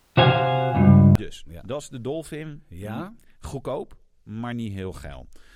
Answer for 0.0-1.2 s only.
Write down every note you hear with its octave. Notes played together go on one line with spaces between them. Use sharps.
C3 F#4 C5 F5 G#5
C#2 G2